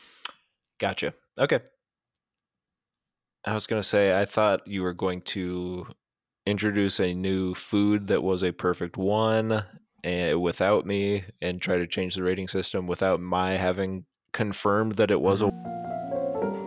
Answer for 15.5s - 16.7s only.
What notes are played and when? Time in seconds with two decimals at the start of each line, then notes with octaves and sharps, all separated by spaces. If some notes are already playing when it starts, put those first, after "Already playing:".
Already playing: F3 A#3 F#5
15.64 A#2 F5
15.84 F5
15.90 E5
16.03 C#4
16.11 C#5
16.15 C5
16.35 A4
16.42 G3 A#4